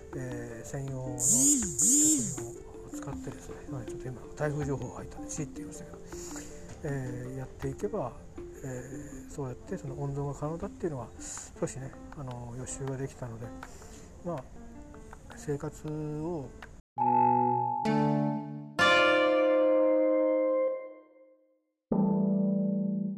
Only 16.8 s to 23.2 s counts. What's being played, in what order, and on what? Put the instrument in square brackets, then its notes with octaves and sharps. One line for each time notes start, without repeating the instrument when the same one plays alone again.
[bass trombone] B2 [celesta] G#5 A5
[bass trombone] D3 [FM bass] A3
[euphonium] D#4 [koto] F4 D5 [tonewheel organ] C5
[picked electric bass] E3 G3 A3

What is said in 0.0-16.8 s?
えー、専用の食品を使ってですね、まあ、ちょっと今台風情報が入ったんで「ち」って言いましたけど、えー、やっていけば、えー、そうやってその温存が可能だっていうのは少しねあの予習ができたのでまあ生活を